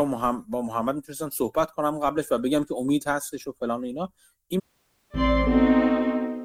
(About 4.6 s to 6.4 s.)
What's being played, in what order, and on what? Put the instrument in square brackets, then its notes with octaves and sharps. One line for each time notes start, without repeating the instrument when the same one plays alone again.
[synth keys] A1 E3 [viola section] C4 D5 C6
[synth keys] B3 A4 [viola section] C4 D#4 F#4